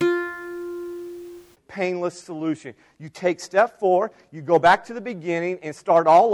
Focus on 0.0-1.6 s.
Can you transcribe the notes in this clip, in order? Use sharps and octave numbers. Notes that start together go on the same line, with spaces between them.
F4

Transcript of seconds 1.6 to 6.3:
painless solution. You take step four, you go back to the beginning and start all